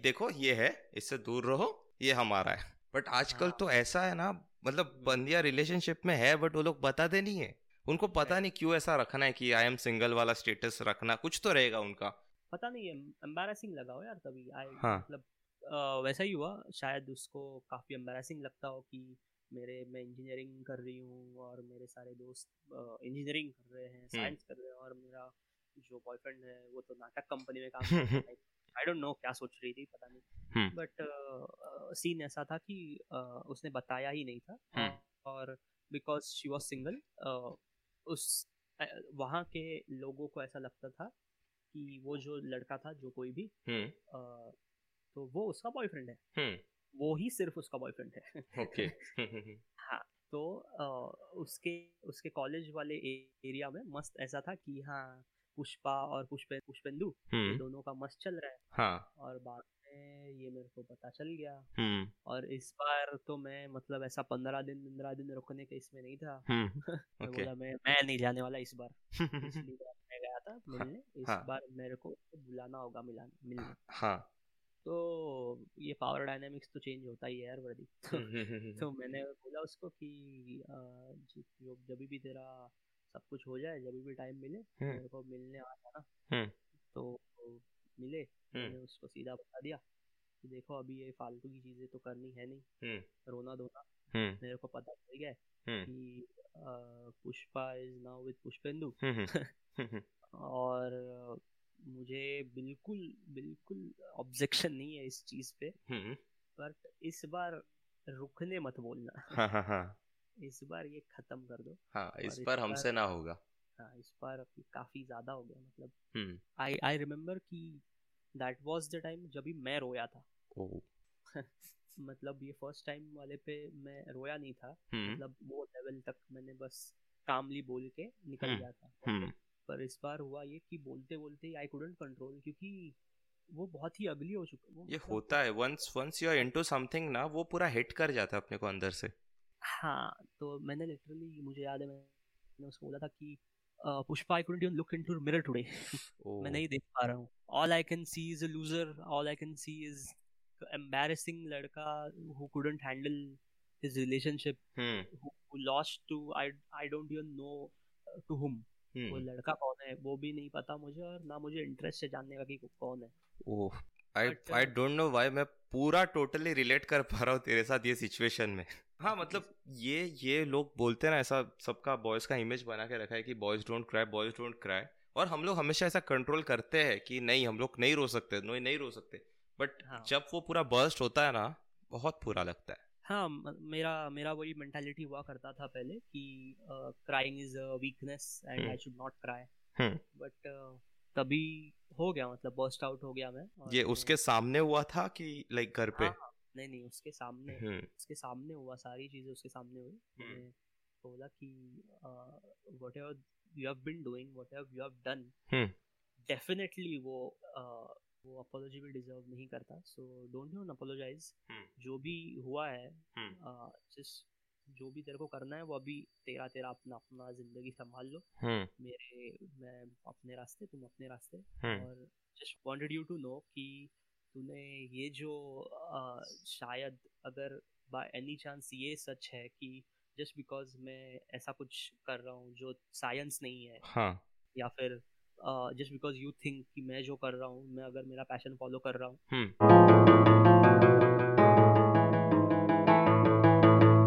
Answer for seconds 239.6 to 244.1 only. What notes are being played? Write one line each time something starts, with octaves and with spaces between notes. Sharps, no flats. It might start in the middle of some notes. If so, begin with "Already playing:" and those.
Already playing: A2 G#3 B3
F3
A2
A2
A2
F3
B2
B2
B2
B2
A2 G#3
A2
A2
E3
E3
G#2
E3
E3
E3 A3
A2
A2
E3
A2
A2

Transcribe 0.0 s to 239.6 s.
देखो ये है इससे दूर रहो ये हमारा है। बट आजकल हाँ. तो ऐसा है ना मतलब बंदिया रिलेशनशिप में है बट वो लोग बताते नहीं है। उनको पता नहीं क्यों ऐसा रखना है कि आई एम सिंगल वाला स्टेटस रखना कुछ तो रहेगा उनका। पता नहीं एम्बेरसिंग लगा हो यार तभी। आई हाँ. मतलब वैसा ही हुआ शायद उसको काफ़ी एम्बेसिंग लगता हो कि मेरे मैं इंजीनियरिंग कर रही हूँ और मेरे सारे दोस्त इंजीनियरिंग कर रहे हैं साइंस कर रहे हैं और मेरा जो बॉयफ्रेंड है वो तो नाटक कंपनी में काम कर रहा है। आई डोंट नो क्या सोच रही थी पता नहीं। बट हम्म। सीन uh, ऐसा था कि uh, उसने बताया ही नहीं था। हम्म। और बिकॉज़ शी वॉज़ सिंगल उस वहाँ के लोगों को ऐसा लगता था कि वो जो लड़का था जो कोई भी uh, तो वो उसका बॉयफ्रेंड है। वो ही सिर्फ़ उसका बॉयफ्रेंड है। ओके हाँ तो उसके उसके कॉलेज वाले एरिया में मस्त ऐसा था कि हाँ पुष्पा और पुष्पे पुष्पेंदु हम्म। दोनों का मस्त चल रहा है हाँ। और बाद में ये मेरे को पता चल गया हम्म। और इस बार तो मैं मतलब ऐसा पंद्रह दिन पंद्रह दिन रुकने के इसमें नहीं था हम्म। मैं बोला मैं मैं नहीं जाने वाला इस बार पिछली बार मैं गया था मिलने इस हाँ। बार मेरे को बुलाना होगा मिलाने मिलने हाँ तो ये पावर डायनेमिक्स तो चेंज होता ही है यार वर्दी तो, तो मैंने बोला उसको कि जब भी तेरा सब कुछ हो जाए जब भी टाइम मिले हम्म। मेरे को मिलने आ जाना। हम्म। तो मिले हम्म। मैंने उसको सीधा बता दिया कि देखो अभी ये फालतू की चीज़ें तो करनी है नहीं। रोना धोना। मेरे को पता चल गया कि Pushpa is now with Pushpendu. और मुझे बिल्कुल बिल्कुल ऑब्जेक्शन नहीं है इस चीज़ पे। बट इस बार रुकने मत बोलना। हाँ हाँ हाँ। इस बार ये खत्म कर दो। हाँ इस बार हमसे ना होगा। हाँ इस बार काफ़ी ज़्यादा हो गया मतलब आई आई रिमेम्बर कि दैट वाज द टाइम जब भी मैं रोया था। ओ। मतलब ये फ़र्स्ट टाइम वाले पे मैं रोया नहीं था। हम्म। मतलब वो लेवल तक मैंने बस कामली बोल के निकल हम्म। गया था। हम्म। पर इस बार हुआ ये कि बोलते बोलते आई कुडंट कंट्रोल क्योंकि वो बहुत ही अगली हो चुका वो ये मतलब होता है once once you are into something ना वो पूरा हिट कर जाता है अपने को अंदर से। हाँ तो मैंने लिटरली मुझे याद है मैंने उसको बोला था कि Pushpa I couldn't even look into mirror today मैं नहीं देख पा रहा हूँ। All I can see is a loser all I can see is embarrassing लड़का who couldn't handle his relationship hmm. who, who lost to I I don't even know uh, to whom. hmm. वो लड़का कौन है वो भी नहीं पता मुझे और ना मुझे इंटरेस्ट है जानने का कि कौन है। ओह I I don't know why मैं पूरा टोटली रिलेट कर पा रहा हूँ तेरे साथ ये सिचुएशन में। हाँ मतलब ये ये लोग बोलते हैं ना ऐसा सबका बॉयज़ का इमेज बना के रखा है कि boys don't cry boys don't cry और हम लोग हमेशा ऐसा कंट्रोल करते हैं कि नहीं हम लोग नहीं रो सकते नहीं नहीं रो सकते। बट हाँ. जब वो पूरा बर्स्ट होता है ना बहुत बुरा लगता है। हाँ मेरा मेरा वही मेंटालिटी हुआ करता था पहले कि crying is a weakness and I should not cry but तभी हो गया मतलब बर्स्ट आउट हो गया मैं ये उसके सामने हुआ था कि लाइक घर पे? हाँ, नहीं नहीं उसके सामने हम्म। उसके सामने हुआ सारी चीज़ें उसके सामने हुई हम्म। मैंने बोला कि whatever you have been doing whatever you have done definitely वो uh, वो अपोलॉजी भी डिजर्व नहीं करता सो डोंट यू अपोलोजाइज जो भी हुआ है हम्म। जो भी तेरे को करना है वो अभी तेरा तेरा अपना अपना ज़िंदगी संभाल लो। मेरे मैं अपने रास्ते तुम अपने रास्ते। और just wanted you to know कि तूने ये जो आ, शायद अगर बाय एनी चांस ये सच है कि जस्ट बिकॉज़ मैं ऐसा कुछ कर रहा हूँ जो साइंस नहीं है हाँ. या फिर जस्ट बिकॉज़ यू थिंक कि मैं जो कर रहा हूँ मैं अगर मेरा पैशन फॉलो कर रहा हूँ hmm.